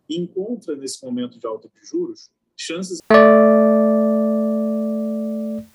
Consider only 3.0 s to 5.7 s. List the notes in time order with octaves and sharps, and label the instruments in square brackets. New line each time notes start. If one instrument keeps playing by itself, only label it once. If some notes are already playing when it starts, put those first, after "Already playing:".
[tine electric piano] A3 D5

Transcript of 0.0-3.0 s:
e encontra, nesse momento de alta de juros, chances